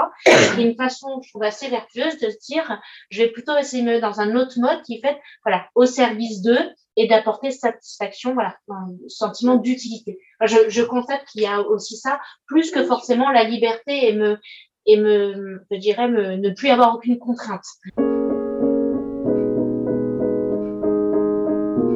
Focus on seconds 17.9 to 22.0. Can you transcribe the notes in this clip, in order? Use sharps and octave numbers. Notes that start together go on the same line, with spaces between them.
A#3 C#4 G#4 C#5
A#3 C#4 G#4 C#5
A#3 C#4 G#4 C#5
A#3 C#4 G#4 C#5
B2 G#3 D#4 G#4 B4
B2 G#3 D#4 G#4 B4
B2 G#3 D#4 G#4 B4
B2 G#3 D#4 G#4 B4
G#3 D#4 G#4
G#3 D#4 G#4
G#3 D#4 G#4
G#3 D#4 G#4
B2 A#3 F4 G#4